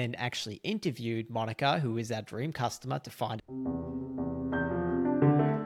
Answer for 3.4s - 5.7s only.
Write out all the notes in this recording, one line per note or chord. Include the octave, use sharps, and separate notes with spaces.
C3
E2
C3
C3
E2
C3
E2 G6
F3
C3
D4
D3
A3